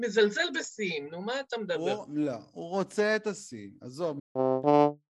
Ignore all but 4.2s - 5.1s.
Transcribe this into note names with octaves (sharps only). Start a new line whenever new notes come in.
C3
D3